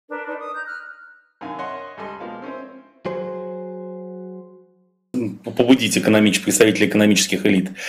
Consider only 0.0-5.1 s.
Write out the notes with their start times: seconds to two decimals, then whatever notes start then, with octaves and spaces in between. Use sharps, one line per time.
0.09 D4 A#4 B4
0.26 D4 D#4 B4 D5
0.37 D#6
0.55 A#5 G6
0.67 F6 F#6
1.41 F#2 C3 D#3 D4 F5 G#5
1.59 C#5 D#5 E5 F#5 C6
1.97 C#2 G3 A4 D#5 C6
2.20 B2 F3 G#3 A#3 F5
2.42 C4 C#4 E4 C5
3.06 F#3 G#4 C5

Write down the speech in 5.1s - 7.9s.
побудить экономич... представителей экономических элит